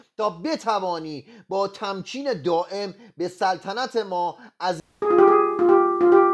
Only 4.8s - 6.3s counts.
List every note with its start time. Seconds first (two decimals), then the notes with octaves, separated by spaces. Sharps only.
5.02 G#4
5.10 F4
5.18 G4
5.28 G#4
5.59 F4
5.69 G4
6.01 F4
6.12 G4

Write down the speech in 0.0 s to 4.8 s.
تا بتوانی با تمکین دائم به سلطنت ما از